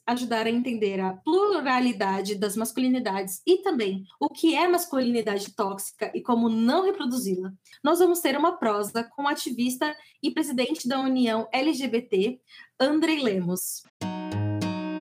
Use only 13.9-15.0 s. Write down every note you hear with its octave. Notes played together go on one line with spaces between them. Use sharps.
F#3 D#4
G#2
F#3 D#4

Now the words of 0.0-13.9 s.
ajudar a entender a pluralidade das masculinidades e também o que é masculinidade tóxica e como não reproduzi-la. Nós vamos ter uma prosa com o ativista e presidente da União LGBT, Andrei Lemos.